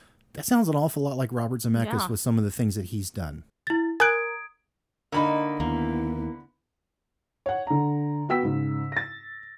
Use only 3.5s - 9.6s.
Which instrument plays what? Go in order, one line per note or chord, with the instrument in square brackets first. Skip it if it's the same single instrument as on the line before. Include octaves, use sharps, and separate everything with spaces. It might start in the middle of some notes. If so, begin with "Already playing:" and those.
[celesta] E4 A6
[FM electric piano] A#4 [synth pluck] G#5 F#6 [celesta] D#6 G#6 D7
[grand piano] D3 B5 [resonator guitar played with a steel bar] A#3 D#4
[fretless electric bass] D#2 [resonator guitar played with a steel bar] A#3 [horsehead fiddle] B3 E4
[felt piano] C#5 F#5
D3 A#5
B3 F#4 G5 E6 B6
G#2 C#3
A6 A#6